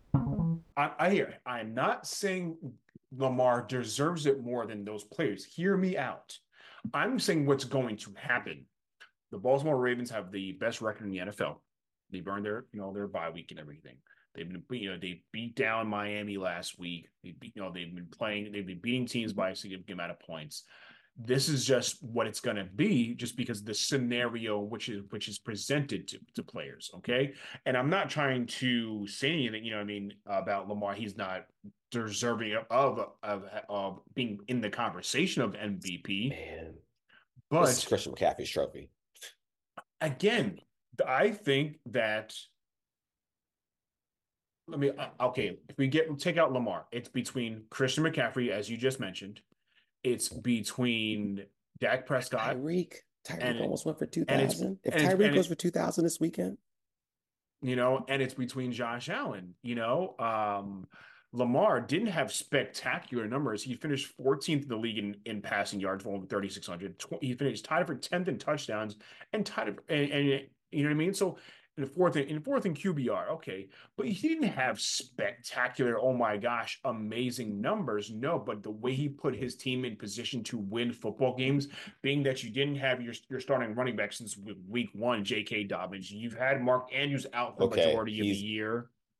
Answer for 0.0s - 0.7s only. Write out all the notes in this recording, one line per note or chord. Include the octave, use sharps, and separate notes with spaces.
C3
A#3
C#3
G#3
E3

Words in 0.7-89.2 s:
I, I hear. I'm not saying Lamar deserves it more than those players. Hear me out. I'm saying what's going to happen. The Baltimore Ravens have the best record in the NFL. They burned their, you know, their bye week and everything. They've been, you know, they beat down Miami last week. They beat, you know, they've been playing, they've been beating teams by a significant amount of points. This is just what it's going to be, just because the scenario which is which is presented to, to players. Okay, and I'm not trying to say anything, you know, I mean, about Lamar. He's not deserving of of of being in the conversation of MVP. Man, but this is Christian McCaffrey's trophy. Again, I think that. Let me uh, okay. If we get take out Lamar, it's between Christian McCaffrey, as you just mentioned. It's between Dak Prescott, Tyreek. Tyreek almost went for two thousand. If Tyreek goes for two thousand this weekend, you know, and it's between Josh Allen. You know, um, Lamar didn't have spectacular numbers. He finished 14th in the league in, in passing yards for over 3,600. He finished tied for 10th in touchdowns and tied and, and you know what I mean. So in fourth in fourth in QBR, okay, but he didn't have spectacular. Oh my gosh, amazing numbers. No, but the way he put his team in position to win football games, being that you didn't have your your starting running back since week one, J.K. Dobbins, you've had Mark Andrews out for okay, majority of the year